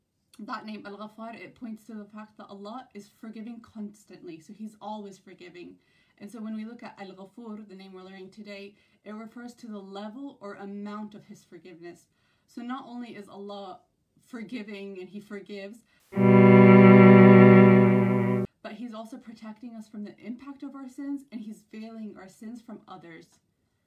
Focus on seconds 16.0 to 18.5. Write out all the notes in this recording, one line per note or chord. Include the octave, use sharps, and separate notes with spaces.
B2 G3